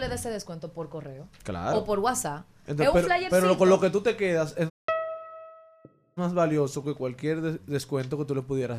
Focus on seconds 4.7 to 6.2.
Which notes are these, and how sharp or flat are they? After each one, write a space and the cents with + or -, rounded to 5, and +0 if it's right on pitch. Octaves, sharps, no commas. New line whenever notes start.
E5 -35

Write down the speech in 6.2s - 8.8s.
más valioso que cualquier des- descuento que tú le pudieras